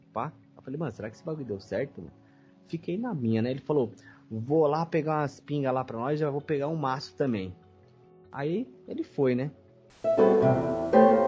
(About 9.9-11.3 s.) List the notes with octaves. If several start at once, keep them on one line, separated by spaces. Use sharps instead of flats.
E5
G3 B3 C4 F#4 G#4 A4
E2 C3
E2
A3 B3 G4 C5 C#5
A#3